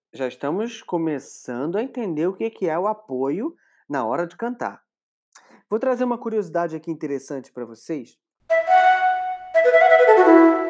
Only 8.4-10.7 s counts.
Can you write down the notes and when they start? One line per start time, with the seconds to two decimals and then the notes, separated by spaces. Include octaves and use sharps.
8.50 E5
8.68 F#5
9.54 E5
9.64 B4
9.73 E5
9.81 F#5
9.90 E5
9.99 B4
10.07 A4
10.17 F#4
10.25 E4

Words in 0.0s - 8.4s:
já estamos começando a entender o que é o apoio na hora de cantar. Vou trazer uma curiosidade aqui interessante para vocês.